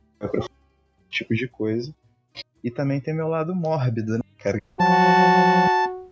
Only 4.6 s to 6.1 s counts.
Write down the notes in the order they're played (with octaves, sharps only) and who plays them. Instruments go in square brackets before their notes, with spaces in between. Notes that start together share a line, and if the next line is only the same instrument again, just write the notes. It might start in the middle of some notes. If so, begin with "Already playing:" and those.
[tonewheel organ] F3 F#3 [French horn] F#4 [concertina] A5